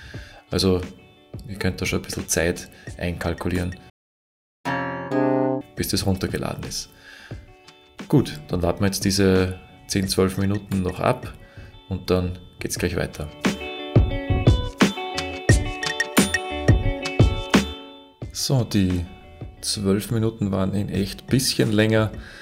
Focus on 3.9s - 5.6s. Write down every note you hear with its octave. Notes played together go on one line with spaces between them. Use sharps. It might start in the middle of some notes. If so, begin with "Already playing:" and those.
F2 C3 C#4
C3 G#3 D4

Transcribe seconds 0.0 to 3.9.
Also ihr könnt da schon ein bisschen Zeit einkalkulieren,